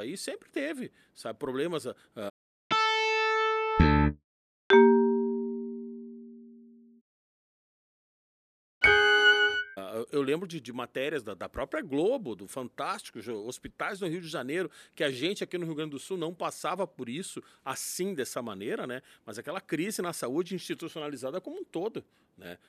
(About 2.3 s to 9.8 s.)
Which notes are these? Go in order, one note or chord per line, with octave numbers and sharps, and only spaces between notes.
A4
D2
A#3 G4
G#4 F#6 G6 C#7